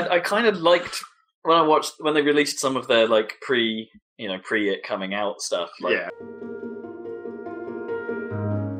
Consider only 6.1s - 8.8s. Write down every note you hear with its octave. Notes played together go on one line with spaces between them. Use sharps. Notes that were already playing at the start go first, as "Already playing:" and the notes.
Already playing: A#4
A#3
A#3
A#3
F4
A#4
A#3
F4
A#3
A#4
A#3
G#2
C#4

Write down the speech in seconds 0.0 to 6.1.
I, I, kind of liked when I watched when they released some of their like pre, you know, pre it coming out stuff, like Yeah.